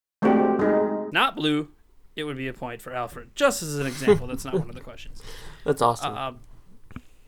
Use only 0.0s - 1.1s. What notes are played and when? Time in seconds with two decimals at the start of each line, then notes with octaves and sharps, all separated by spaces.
0.22 G#3 A3 C4 D4 F#4 G4
0.59 G#3 D#4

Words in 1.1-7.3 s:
not blue, it would be a point for Alfred. Just as an example, that's not one of the questions. That's awesome. Um,